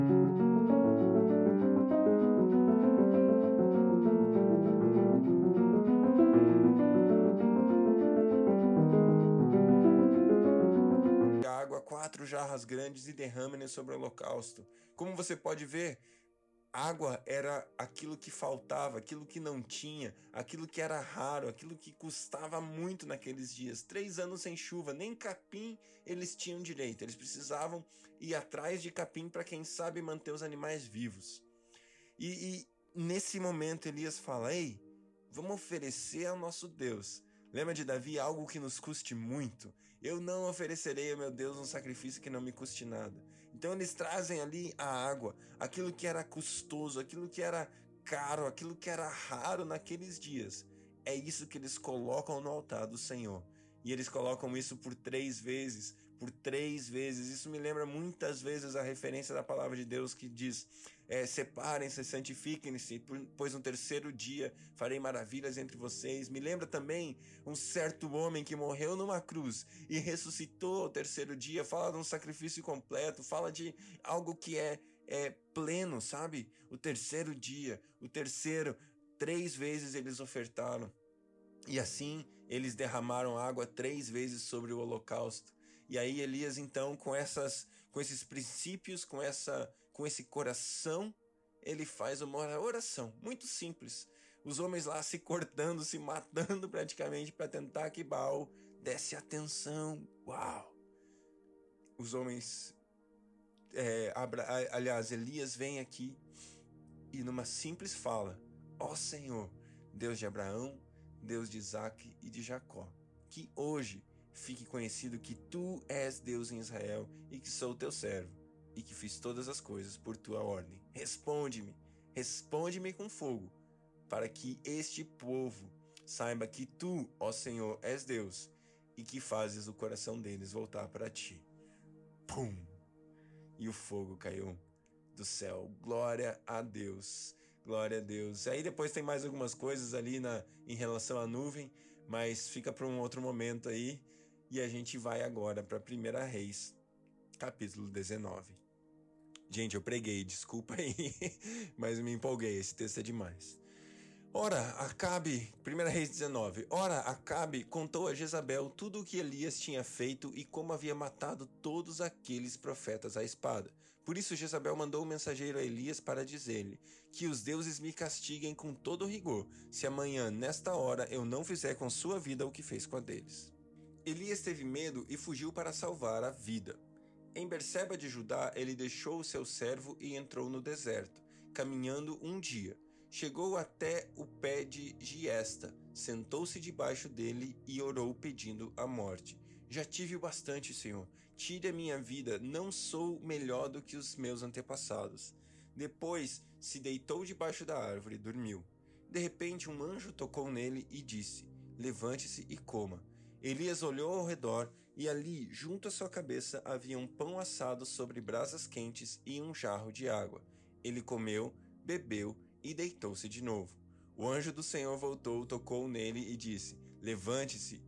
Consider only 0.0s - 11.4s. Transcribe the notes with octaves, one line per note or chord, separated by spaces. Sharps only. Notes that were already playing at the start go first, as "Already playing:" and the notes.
Already playing: C#3
F#3
F#3
A#3
A3
C#4
A2
F#3
A3
D4
G3
C4
C4
D#4
G#3
B3
F#3
B3
A3
C4
G3
C4
A3
C4
F#3
A#3
F3
A3
A#2
G3
E3
A3
A#2
G3
C3
F3
F#3
A#3
G#3
B3
C4
E4
A#2
F3
B3
D4
F#3
A3
G3
A#3
C4
F4
A3
D4
A3
C4
G3
B3
D#3
G#3
D#3
G#3
B2
G3
B3
E4
C4
F4
G#3
C#4
F#3
B3
C4
F4
A#2